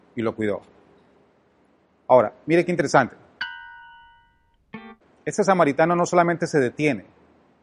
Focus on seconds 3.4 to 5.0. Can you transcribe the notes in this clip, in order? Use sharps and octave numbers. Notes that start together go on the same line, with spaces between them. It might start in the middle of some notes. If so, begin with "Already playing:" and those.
A#5 B5 F#6 G6
A3 A#3 G4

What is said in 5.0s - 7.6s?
Este samaritano no solamente se detiene,